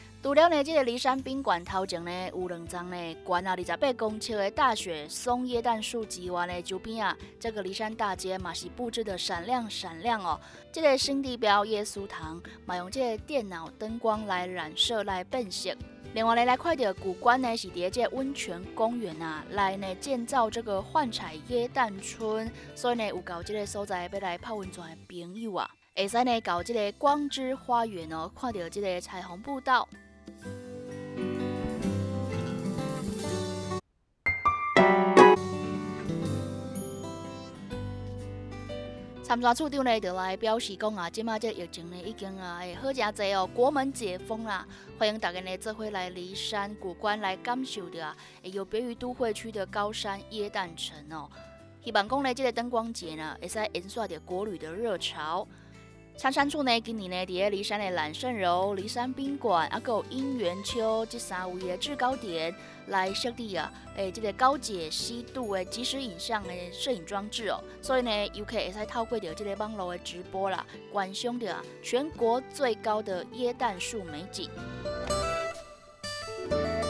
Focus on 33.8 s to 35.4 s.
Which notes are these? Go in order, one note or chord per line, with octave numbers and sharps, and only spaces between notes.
C7
D6
F#3 G3 E5
F#4 G#4 B5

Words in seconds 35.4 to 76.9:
参选处长呢，就来表示讲啊，即马这疫情呢已经啊会好真济哦，国门解封啦，欢迎大家呢做伙来骊山古关来感受的啊，有别于都会区的高山椰蛋城哦。希望讲呢，这个灯光节呢，会使延续着国旅的热潮。参山处呢，今年呢，伫咧骊山的揽胜楼、骊山宾馆，啊，有姻缘丘这三位的制高点来设立啊，诶，这个高解析度的即时影像的摄影装置哦，所以呢，游客会使透过着这个网络的直播啦，观赏着全国最高的椰蛋树美景。